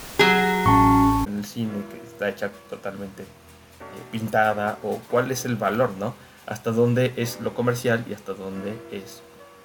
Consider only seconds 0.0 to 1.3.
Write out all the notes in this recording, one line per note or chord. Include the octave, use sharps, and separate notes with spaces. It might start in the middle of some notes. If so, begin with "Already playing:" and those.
F#3 G#4
A1 C#4 A5 C#6